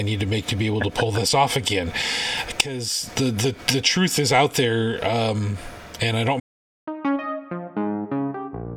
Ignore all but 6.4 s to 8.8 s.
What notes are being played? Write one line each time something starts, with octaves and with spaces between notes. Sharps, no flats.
D#4
C#4
D#5
F3
G#2
C#3
G4
A#1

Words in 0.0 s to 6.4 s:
I need to make to be able to pull this off again. Because the the the truth is out there. Um, and I don't